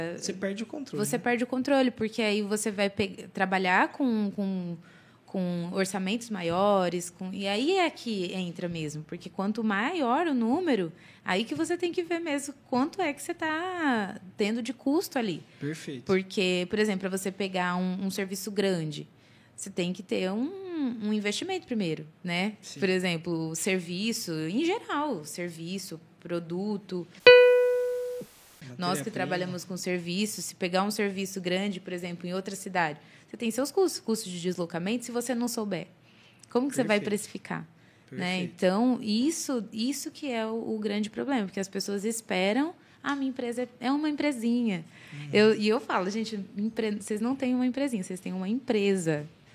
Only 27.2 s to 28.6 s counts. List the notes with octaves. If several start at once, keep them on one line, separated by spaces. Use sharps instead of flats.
B4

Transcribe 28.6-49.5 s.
Nós que trabalhamos com serviço, se pegar um serviço grande, por exemplo, em outra cidade, você tem seus custos, custos de deslocamento, se você não souber. Como que Perfeito. você vai precificar? Né? Então, isso, isso que é o, o, grande problema, porque as pessoas esperam, ah, minha empresa é uma empresinha. Uhum. Eu, e eu falo, gente, empre... vocês não têm uma empresinha, vocês têm uma empresa.